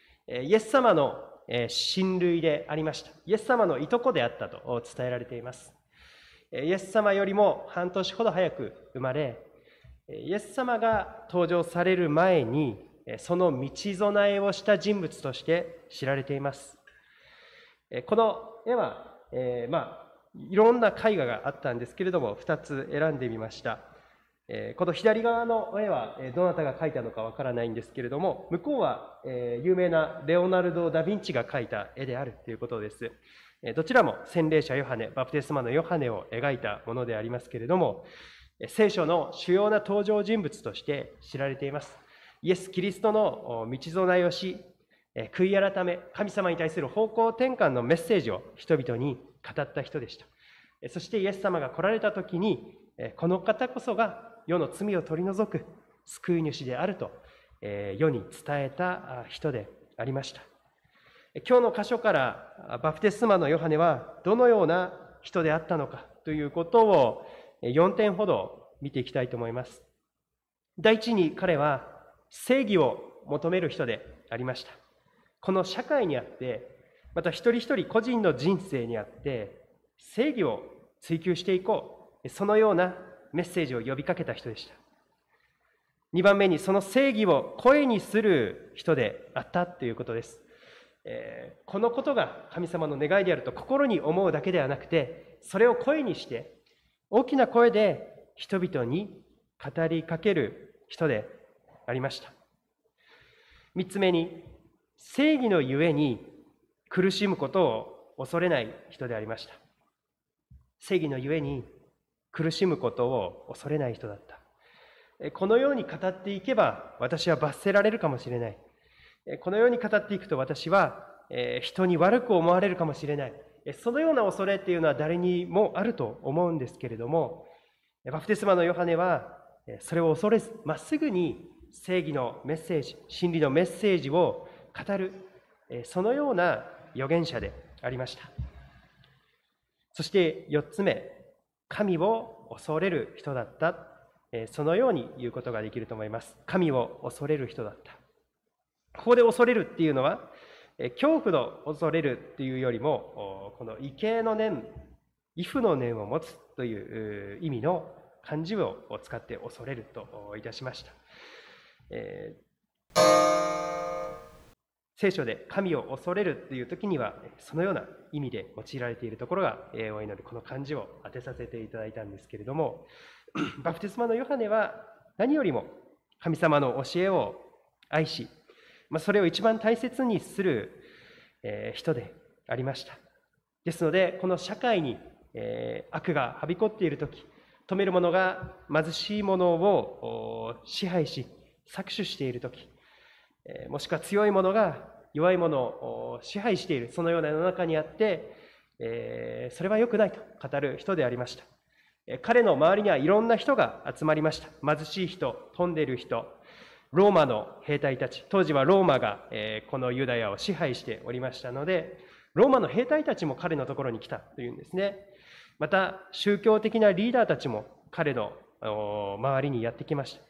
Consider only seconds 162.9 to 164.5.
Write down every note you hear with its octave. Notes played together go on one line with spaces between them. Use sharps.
D#3 F3 D#4